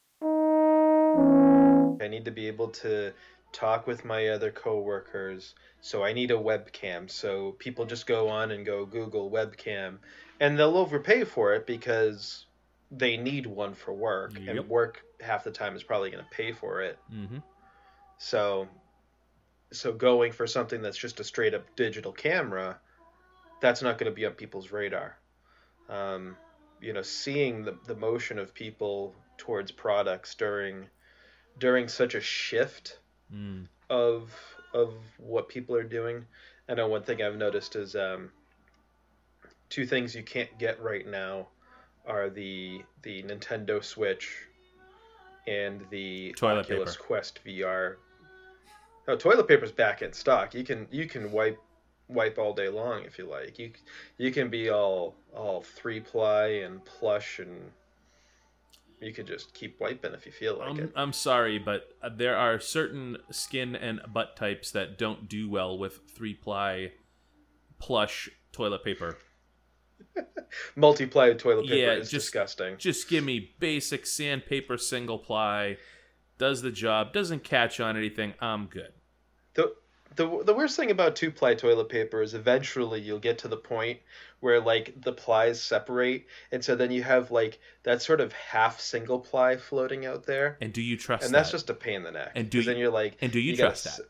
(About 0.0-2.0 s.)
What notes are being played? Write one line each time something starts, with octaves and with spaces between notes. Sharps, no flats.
D#4
E3 B3 C#4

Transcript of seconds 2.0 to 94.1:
I need to be able to talk with my other coworkers. So I need a webcam. So people just go on and go Google webcam and they'll overpay for it because they need one for work Yep. and work half the time is probably going to pay for it. Mm-hmm. So so going for something that's just a straight up digital camera, that's not going to be on people's radar. Um, you know, seeing the, the motion of people towards products during during such a shift Mm. of of what people are doing. I know one thing I've noticed is um, two things you can't get right now are the the Nintendo Switch and the Toilet Oculus paper. Quest VR. Oh, toilet paper's back in stock. You can you can wipe wipe all day long if you like. You you can be all all three ply and plush and you could just keep wiping if you feel like I'm, it. I'm sorry, but uh, there are certain skin and butt types that don't do well with three ply plush toilet paper. Multi-ply toilet paper Yeah, is just- disgusting. Just give me basic sandpaper single ply, does the job, doesn't catch on anything. I'm good. The, the the worst thing about two ply toilet paper is eventually you'll get to the point where like the plies separate, and so then you have like that sort of half single ply floating out there, And do you trust and that's that? just a pain in the neck. And do 'Cause then you- you're like, and do you gotta trust that?